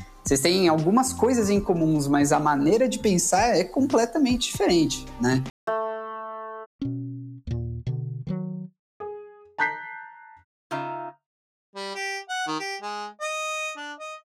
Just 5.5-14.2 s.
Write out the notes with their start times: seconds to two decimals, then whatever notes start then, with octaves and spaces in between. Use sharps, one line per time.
5.67 A3
6.81 B2 C#4
7.47 D#2 A#2
7.87 B2 D3
8.27 D#3 E3 F#3
9.00 G#4
9.58 A5 A#5 F#6 G6 B6 C7
10.71 C#3 D#4 F4 E5 A#5
11.76 G3
11.95 G4
12.29 F#5
12.47 D#3
12.60 G4
12.82 G#3
13.21 D#5
13.77 D4
14.00 D#5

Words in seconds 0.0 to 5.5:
Vocês têm algumas coisas em comuns, mas a maneira de pensar é completamente diferente, né?